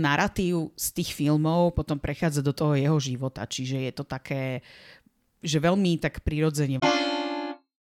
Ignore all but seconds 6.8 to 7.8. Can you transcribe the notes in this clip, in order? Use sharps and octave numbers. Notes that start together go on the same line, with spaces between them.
C#4 D4 F4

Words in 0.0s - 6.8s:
narratív z tých filmov potom prechádza do toho jeho života, čiže je to také, že veľmi tak prirodzene